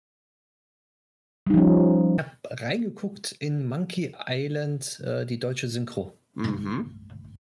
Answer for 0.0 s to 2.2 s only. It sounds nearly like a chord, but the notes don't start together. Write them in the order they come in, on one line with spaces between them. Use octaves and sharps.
G3 D#4 F3 C#4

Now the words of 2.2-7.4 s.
habe reingeguckt in Monkey Island, äh, die deutsche Synchro. Mhm.